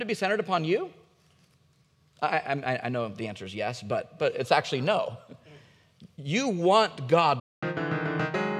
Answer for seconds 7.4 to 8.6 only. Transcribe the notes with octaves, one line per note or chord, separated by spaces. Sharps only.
D#3 F3
D3 E3
D#3
D3 E3
D#3
F#3 G#3